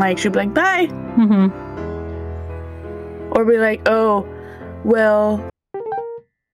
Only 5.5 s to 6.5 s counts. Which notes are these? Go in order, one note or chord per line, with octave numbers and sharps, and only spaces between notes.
G4
A#4
A4
G5
A#4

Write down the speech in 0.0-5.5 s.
like, she'd be like, "Bye," hmm or be like, "Oh, well,